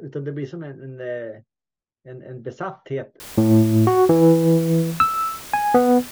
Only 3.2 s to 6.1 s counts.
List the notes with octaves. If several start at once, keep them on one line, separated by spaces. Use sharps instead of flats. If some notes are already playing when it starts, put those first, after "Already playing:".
A2
F#4
E3
E6
G#5
B3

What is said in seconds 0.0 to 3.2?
Utan det blir som en, en, eh, en, en besatthet.